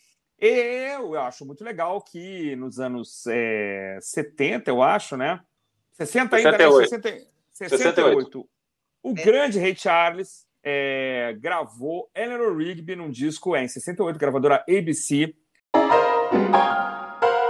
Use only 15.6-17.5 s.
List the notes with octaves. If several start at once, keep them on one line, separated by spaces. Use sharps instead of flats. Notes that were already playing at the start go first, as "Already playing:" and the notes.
C#4 E4 G#4 D5 A#5
A#4 C5 D#5 F5 A#5 B5
G3 G#3 B3 F4 F#4
C#5 F5 G5 G#5 A#5 D#6
F6
A#4 C5 F5 F#5 B5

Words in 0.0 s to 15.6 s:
Eu, eu acho muito legal que nos anos é, 70, eu acho, né? 60 ainda, 68. né? 60, 68. O grande Ray Charles é, gravou Eleanor Rigby num disco é, em 68, gravadora ABC.